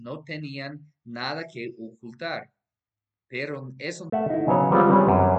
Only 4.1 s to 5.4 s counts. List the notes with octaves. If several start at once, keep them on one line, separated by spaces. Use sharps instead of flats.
A3 E5 F#5
D#4 E4
C#3 F#3 B3 C5 C#5
G3 G#3 B3 C4 F4 G#4
G3 C4 C#4 G#4 B4 C#5
F#2